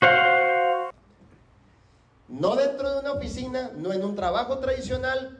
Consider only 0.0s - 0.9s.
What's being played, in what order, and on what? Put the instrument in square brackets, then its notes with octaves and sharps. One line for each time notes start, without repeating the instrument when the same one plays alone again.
[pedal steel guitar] F#4 C5 F5 F#5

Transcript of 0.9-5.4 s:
No dentro de una oficina, no en un trabajo tradicional,